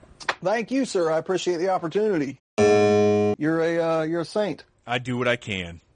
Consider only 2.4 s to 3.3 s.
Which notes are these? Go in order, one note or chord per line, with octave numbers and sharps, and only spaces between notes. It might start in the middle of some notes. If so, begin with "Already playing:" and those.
G#2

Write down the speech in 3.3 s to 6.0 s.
You're a, uh, you're a saint. I do what I can.